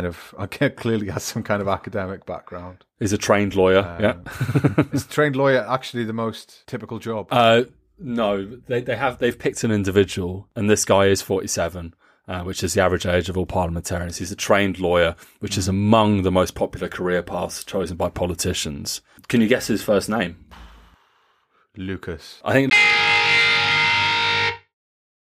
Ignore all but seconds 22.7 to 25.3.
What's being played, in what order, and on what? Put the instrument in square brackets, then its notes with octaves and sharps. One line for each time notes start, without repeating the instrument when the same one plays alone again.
[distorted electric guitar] G#4 A#4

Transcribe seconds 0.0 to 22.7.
of clearly has some kind of academic background. Is a trained lawyer. yeah. Is trained lawyer actually the most typical job? Uh, no, they they have they've picked an individual, and this guy is forty seven. Uh, which is the average age of all parliamentarians. He's a trained lawyer, which is among the most popular career paths chosen by politicians. Can you guess his first name? Lucas. I think